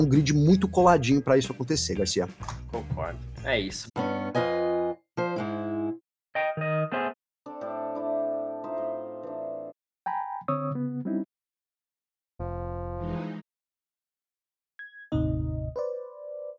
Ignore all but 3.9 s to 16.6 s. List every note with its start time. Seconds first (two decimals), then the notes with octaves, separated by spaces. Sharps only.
3.96 G2 B3 C#4
4.35 F2 F4 B4 D#5 G#5
5.17 F3 C5
5.36 G#2 G#3 E4
6.35 D#5 G5
6.57 D#3 D#5
6.92 A3 B3 G#4 C5 E5
7.46 C4 D4 A4
7.61 A2 D4 G4 A4
7.95 D4 E4 D5
8.64 D#4 F4 C5 E5
8.77 A2 C6
9.23 E3 D4
10.06 G5 G#5 A#5 B5
10.48 D3 C4 C#5 C#6 D#6 E6
10.71 C#3 B3
11.05 G3 C4 C#4 D#4 E4
12.40 F1 F3
12.96 E3 G#3 D#4
14.79 G#6
15.12 G1 D#2 A2 C3 D#4 D#5
15.76 B4 C5 D5